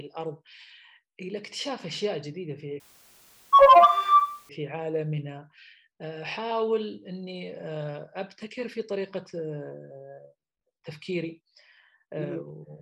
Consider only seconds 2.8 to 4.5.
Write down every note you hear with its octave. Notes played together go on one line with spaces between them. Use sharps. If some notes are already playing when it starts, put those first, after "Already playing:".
C#6
C#5
C6
F5
D6